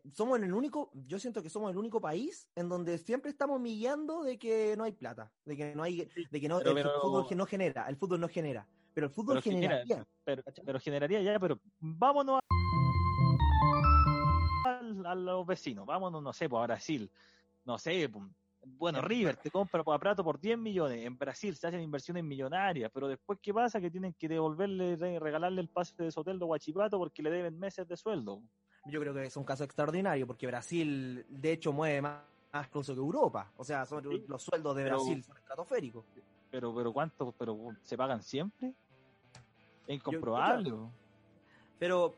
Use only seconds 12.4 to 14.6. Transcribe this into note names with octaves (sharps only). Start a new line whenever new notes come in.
F2 C6
C3 E3
F2
C3 E3
D2 A#5
A5
D3 C6
D6
D2 E6
D3 C6
E2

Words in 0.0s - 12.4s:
somos el único, yo siento que somos el único país en donde siempre estamos millando de que no hay plata, de que no hay, de que no, pero- el pero- fútbol no genera, el fútbol no genera, pero el fútbol Pero genera- generaría. pero, pero generaría ya, pero vámonos